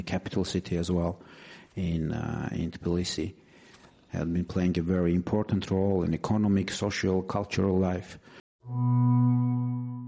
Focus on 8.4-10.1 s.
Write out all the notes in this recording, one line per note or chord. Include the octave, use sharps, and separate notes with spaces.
B2 B3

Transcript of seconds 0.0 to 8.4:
capital city as well, in, uh, in Tbilisi, have been playing a very important role in economic, social, cultural life